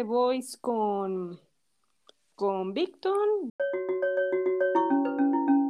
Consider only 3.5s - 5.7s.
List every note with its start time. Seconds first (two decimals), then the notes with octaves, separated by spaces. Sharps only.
3.60 C#5
3.73 F#4
3.89 F#4
4.02 C#5
4.17 C#5
4.32 F#4
4.46 F#4
4.60 C#5
4.75 E4 C#6
4.90 C#4
5.05 B4
5.19 C#4
5.33 E4
5.48 C#4